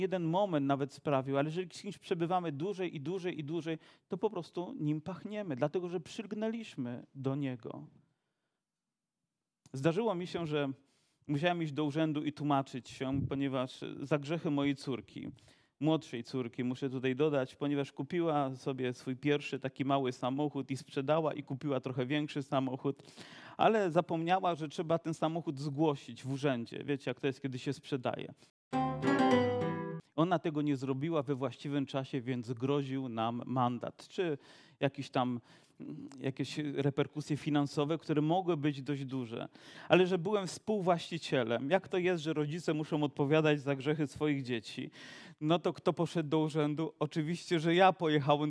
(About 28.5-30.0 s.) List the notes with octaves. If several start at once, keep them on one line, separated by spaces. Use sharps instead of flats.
D2 C4
C3 E3 G3 C#4
C4
G#2 B3
E3 G3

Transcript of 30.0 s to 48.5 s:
Ona tego nie zrobiła we właściwym czasie, więc groził nam mandat, czy jakiś tam jakieś reperkusje finansowe, które mogły być dość duże. Ale że byłem współwłaścicielem, jak to jest, że rodzice muszą odpowiadać za grzechy swoich dzieci, no to kto poszedł do urzędu? Oczywiście, że ja pojechałem